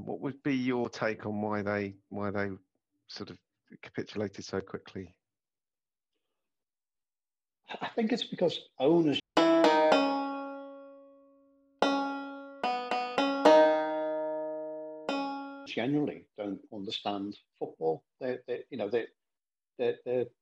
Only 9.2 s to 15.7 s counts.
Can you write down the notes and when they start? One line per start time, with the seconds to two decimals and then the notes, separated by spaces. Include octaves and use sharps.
9.37 E3 E4
9.64 D#3 D#4
9.92 C#4
11.82 C#4
12.63 B3
12.91 B3
13.18 C#4
13.45 D#3 D#4
15.09 C#4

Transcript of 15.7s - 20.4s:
generally don't understand football. They, they you know, they, they, they're